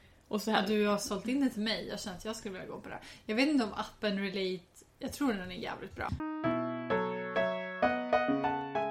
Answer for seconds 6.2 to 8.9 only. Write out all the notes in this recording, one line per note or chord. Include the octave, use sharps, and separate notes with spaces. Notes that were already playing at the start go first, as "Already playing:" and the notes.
Already playing: D#4
B2 E4
F#3 A4 C#5
F#3 C#5 E5
B3 D#5 F#5
D#5 F#5
C#3
F#5 A5
G#3 E5 G#5